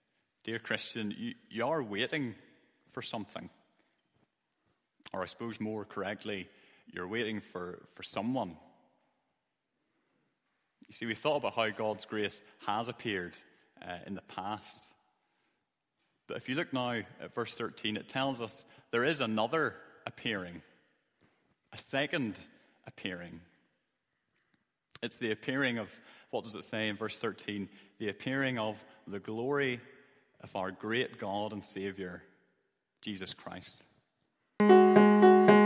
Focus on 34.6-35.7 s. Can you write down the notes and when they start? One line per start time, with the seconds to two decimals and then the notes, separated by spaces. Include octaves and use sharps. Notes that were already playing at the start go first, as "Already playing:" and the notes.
Already playing: G#3
34.69 F#4
34.96 G#3
35.22 F#4
35.48 G#3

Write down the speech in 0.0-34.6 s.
dear Christian, you, you are waiting for something. Or I suppose more correctly, you're waiting for, for someone. You see, we thought about how God's grace has appeared uh, in the past. But if you look now at verse 13, it tells us there is another appearing, a second appearing. It's the appearing of, what does it say in verse 13? The appearing of the glory of our great God and Savior, Jesus Christ.